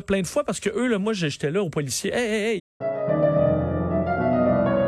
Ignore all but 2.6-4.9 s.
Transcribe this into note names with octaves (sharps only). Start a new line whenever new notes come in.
C#3 E5
D#5
D#2 D5
D5
F1 D#5
F3
F#3 E5
F5
B2 E5
D#5
C2 D5
C#5